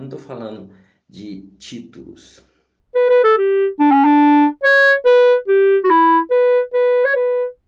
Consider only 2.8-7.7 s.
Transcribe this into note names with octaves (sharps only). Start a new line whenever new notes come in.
B4
B4
A4
G4
D4
C#4
D4
C#5
B4
G4
F#4
E4
B4
B4
C#5
B4